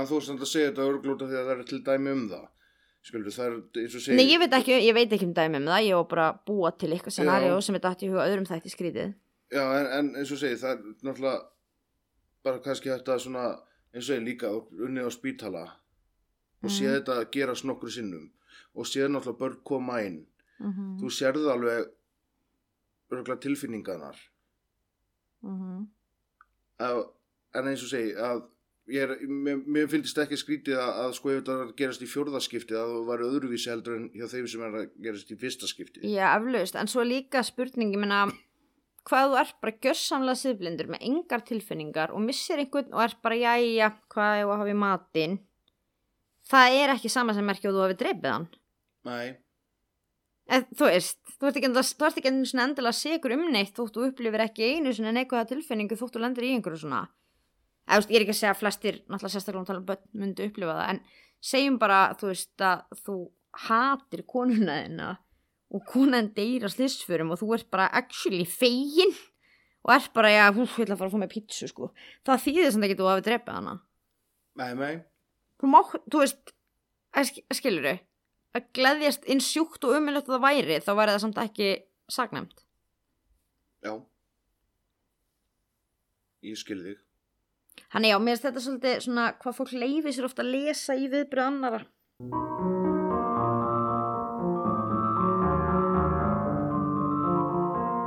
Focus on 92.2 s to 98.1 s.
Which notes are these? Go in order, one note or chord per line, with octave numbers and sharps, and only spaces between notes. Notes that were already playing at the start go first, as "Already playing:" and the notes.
Already playing: B2
D#4 B5 C#6
F#3
D#4
A#3 C6 D6
D6
A#2 C#6 D#6
A#2 D6 E6
A#3 C#6 D#6
A#3
F3
D6
A2 C#6 D#6
C#6 D#6
A2 D6 E6
C#6 D#6
F#3 C6 D6
D#2
F#3 D6 E6
D#2 C#6 D#6
G#1 C#6 D#6
D3
G2 C6 D6
D3 C#6 D#6
E6
F3 C#6 D#6
B5 C#6
F3 A#5 C6
A#5 C6
A#3 A#5 C6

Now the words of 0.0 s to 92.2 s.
en þú er samt að segja þetta örglúta því að það er til dæmi um það Skilur, það er eins og segja Nei, ég veit ekki, ég veit ekki um dæmi um það, ég var bara að búa til eitthvað scenario Já. sem er dætt í huga öðrum þætti skrítið. Já, en, en eins og segi, það er náttúrulega bara kannski þetta svona eins og segi líka unnið á spítala og Mm. séð þetta gerast nokkru sinnum og séð náttúrulega börn koma inn Mm -hmm. þú sérðu alveg örgulega tilfinningarnar Mhm. að, en eins og segi að ég er, mér, mér finnst ekki skrítið að, að sko ef þetta var gerast í fjórðaskipti að það væri öðruvísi heldur en hjá þeim sem er að gerast í fyrsta skipti Já, eflaust, en svo er líka spurning, ég meina, hvað þú ert bara gjörsamlega siðblindur með engar tilfinningar og missir einhvern og ert bara, jæja, hvað ég að hafa í matinn, það er ekki sama sem merkja og þú hafi dreipið hann. Nei, Eð, þú veist, þú ert ekki, þú ert ekki endilega sigur um neitt þótt þú upplifir ekki einu svona neikvæða tilfinningu þótt þú lendir í einhverju svona. Eða, veist, ég er ekki að segja að flestir náttúrulega sérstaklega um tala um börn myndu upplifa það en segjum bara, þú veist, að þú hatir konuna þina og konan deyr á slissförum og þú ert bara actually fegin og ert bara, já, hú, ég ætla að fara að fá mig pítsu sko, það þýðir samt ekki að þú hafi drepið hana. Nei, nei. Þú má, þú veist skilur þau að gleðjast inn sjúkt og umilegt að það væri þá væri það samt ekki sagnæmt. Já. Ég skil þig. Þannig já, mér finnst þetta svolítið svona hvað fólk leifir sér ofta að lesa í viðbröð annara